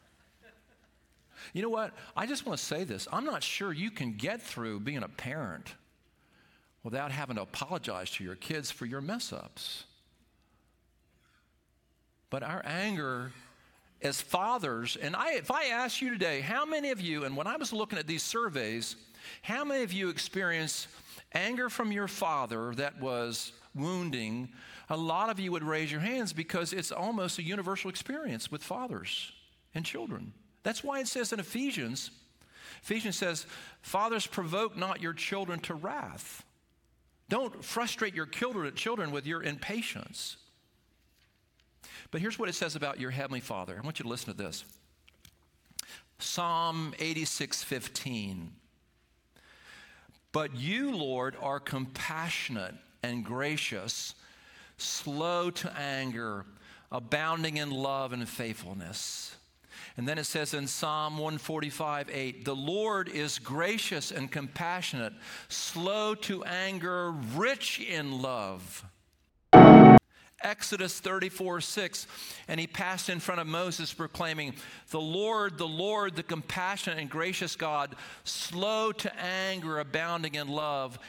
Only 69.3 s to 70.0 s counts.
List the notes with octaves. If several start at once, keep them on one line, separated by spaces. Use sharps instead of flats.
C3 D#3 F#3 A3 F#5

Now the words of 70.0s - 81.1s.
Exodus 34 6, and he passed in front of Moses proclaiming, The Lord, the Lord, the compassionate and gracious God, slow to anger, abounding in love